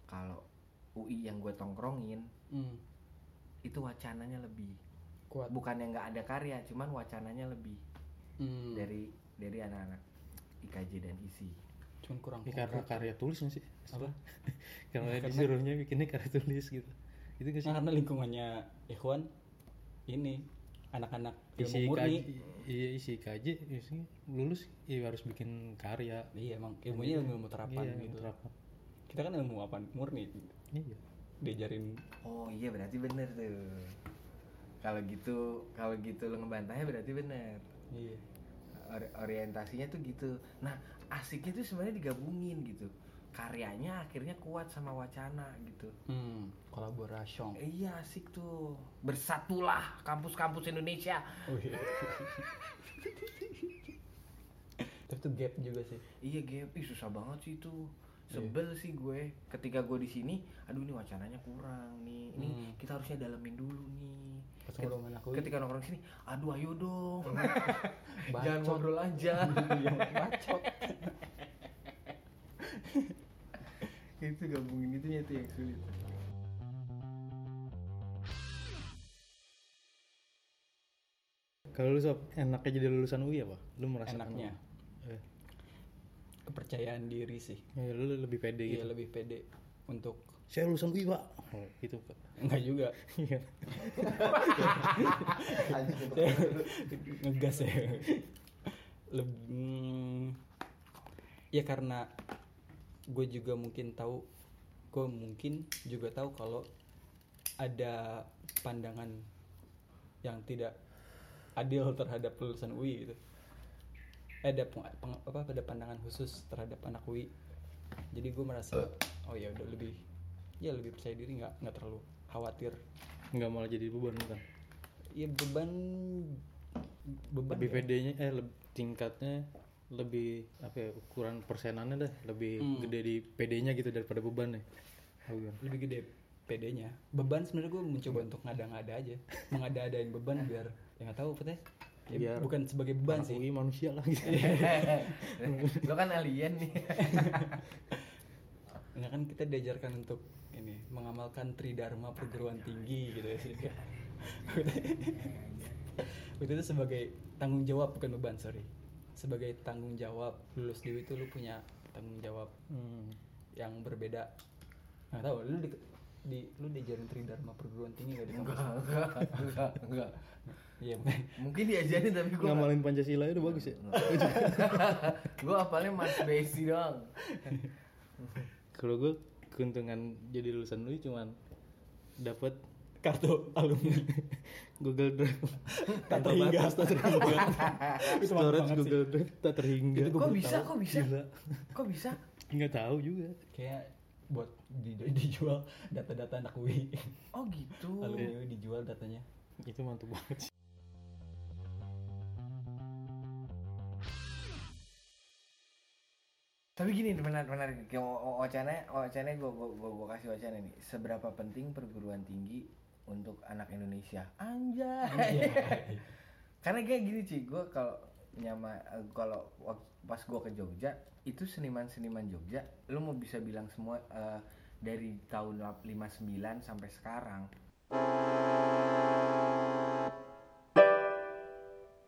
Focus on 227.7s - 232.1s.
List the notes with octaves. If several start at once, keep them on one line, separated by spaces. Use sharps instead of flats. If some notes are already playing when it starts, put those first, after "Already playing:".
C3 C4 C#4 E4 G#4 A4
G4 B4 D5 E5